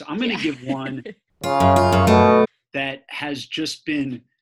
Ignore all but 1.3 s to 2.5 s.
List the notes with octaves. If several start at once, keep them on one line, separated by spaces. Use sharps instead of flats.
C#3 F4
F#2
F4
F#2
B2 A3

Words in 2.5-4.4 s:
that has just been